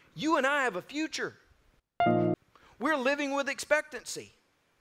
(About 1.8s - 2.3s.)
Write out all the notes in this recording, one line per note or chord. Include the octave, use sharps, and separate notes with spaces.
F5
A#2 F3 A#3 D#4 D#5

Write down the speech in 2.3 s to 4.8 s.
We're living with expectancy.